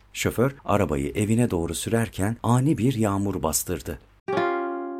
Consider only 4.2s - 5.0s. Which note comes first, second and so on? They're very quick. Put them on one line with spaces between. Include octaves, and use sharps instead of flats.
G4 C#4 F4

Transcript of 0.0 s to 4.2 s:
Şoför arabayı evine doğru sürerken ani bir yağmur bastırdı.